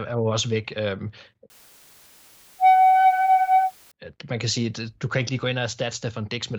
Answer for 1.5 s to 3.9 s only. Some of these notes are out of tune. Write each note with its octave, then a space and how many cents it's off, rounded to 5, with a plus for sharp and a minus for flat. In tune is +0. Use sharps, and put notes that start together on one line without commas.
F#5 +30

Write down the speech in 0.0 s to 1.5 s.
er, er jo også væk. Øhm,